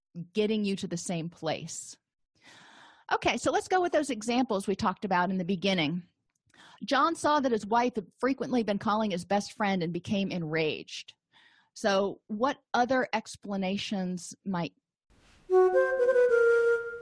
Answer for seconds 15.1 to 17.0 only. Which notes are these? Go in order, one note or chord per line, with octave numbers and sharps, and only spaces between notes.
F#4
C5
B4
C5
B4
A#4